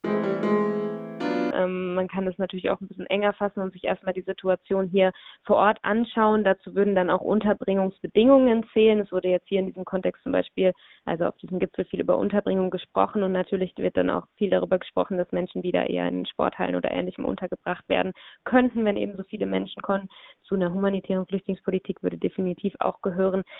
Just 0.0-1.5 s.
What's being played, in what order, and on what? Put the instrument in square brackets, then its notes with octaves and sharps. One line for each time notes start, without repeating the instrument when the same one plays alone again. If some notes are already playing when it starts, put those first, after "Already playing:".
[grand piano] E3 A3 C4 E4 [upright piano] G#3
[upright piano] G3
G#3
[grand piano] F#3 B3 D4 F4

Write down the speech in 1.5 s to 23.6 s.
Ähm, man kann es natürlich auch ein bisschen enger fassen und sich erstmal die Situation hier vor Ort anschauen. Dazu würden dann auch Unterbringungsbedingungen zählen. Es wurde jetzt hier in diesem Kontext zum Beispiel, also auf diesem Gipfel viel über Unterbringung gesprochen und natürlich wird dann auch viel darüber gesprochen, dass Menschen wieder eher in Sporthallen oder ähnlichem untergebracht werden könnten, wenn eben so viele Menschen kommen. Zu einer humanitären Flüchtlingspolitik würde definitiv auch gehören,